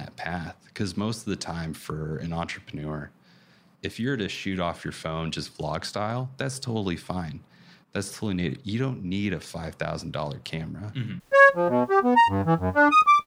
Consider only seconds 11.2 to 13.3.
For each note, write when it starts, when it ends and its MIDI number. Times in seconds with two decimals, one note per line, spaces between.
11.33 11.49 73
11.55 11.68 53
11.68 11.83 47
11.90 11.99 67
12.03 12.14 59
12.16 12.28 82
12.29 12.41 43
12.46 12.54 52
12.59 12.69 42
12.75 12.88 62
12.91 13.01 87
13.07 13.19 86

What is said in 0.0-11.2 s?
that path, because most of the time for an entrepreneur, if you're to shoot off your phone just vlog style, that's totally fine. That's totally needed. You don't need a five thousand dollar camera mm-hmm.